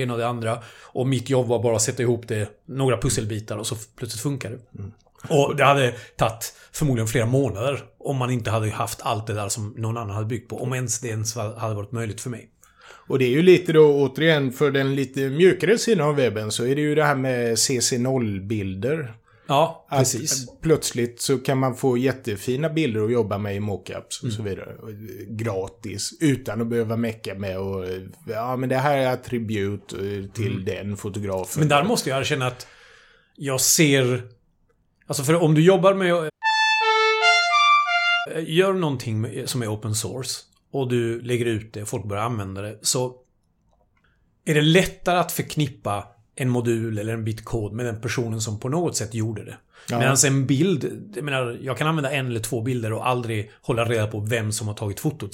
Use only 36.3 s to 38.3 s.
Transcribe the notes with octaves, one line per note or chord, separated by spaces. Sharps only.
A5
A4
F5
D6
F5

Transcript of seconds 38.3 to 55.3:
gör någonting som är open source och du lägger ut det och folk börjar använda det så är det lättare att förknippa en modul eller en bit kod med den personen som på något sätt gjorde det. Ja. Medan en bild, jag menar, jag kan använda en eller två bilder och aldrig hålla reda på vem som har tagit fotot.